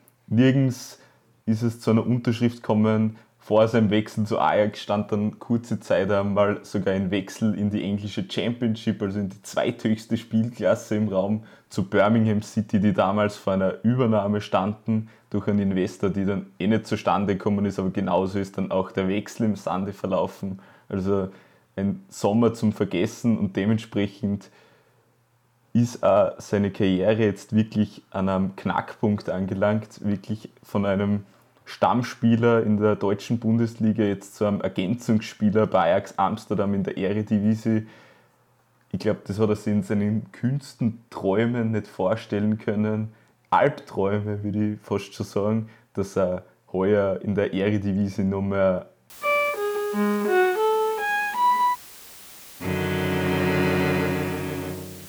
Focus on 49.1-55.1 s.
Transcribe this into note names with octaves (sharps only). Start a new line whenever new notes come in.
D5
G#4
G#3
F#4
A4
G#5
B5
F#2 D3 D#3 F#3 C#4